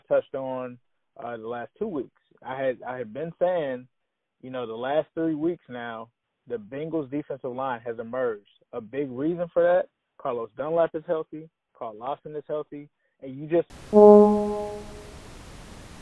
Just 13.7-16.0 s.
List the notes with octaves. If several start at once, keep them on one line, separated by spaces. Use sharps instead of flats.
G#3